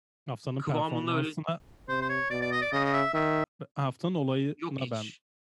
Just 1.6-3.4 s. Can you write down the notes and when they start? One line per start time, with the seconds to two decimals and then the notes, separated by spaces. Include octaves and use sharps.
1.88 C3 C5
2.01 C5
2.09 C#5
2.31 B2 D5
2.41 D5
2.52 D#5
2.62 D5
2.72 C#3 D#5
2.85 D#5
2.93 E5
3.14 D#3 E5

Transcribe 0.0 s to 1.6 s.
Haftanın Kıvamında öyle-